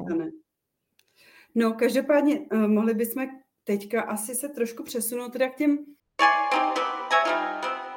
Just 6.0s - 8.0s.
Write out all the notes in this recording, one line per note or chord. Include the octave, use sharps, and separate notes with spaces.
C#5 D5 G#5 C6
C4 D#4 G4
B3 C4 G4 B4
C#5 E5 G#5 A#5
G3 D#4 F4
B3 C4